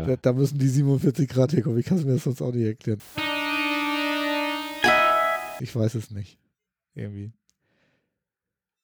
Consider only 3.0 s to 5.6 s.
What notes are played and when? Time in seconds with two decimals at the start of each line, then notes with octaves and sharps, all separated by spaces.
3.18 D4 D#4
4.84 D#5 E5 F#5 G#5 B5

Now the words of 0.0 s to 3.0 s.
da, da müssen die 47 Grad herkommen. Ich kann es mir das sonst auch nicht erklären.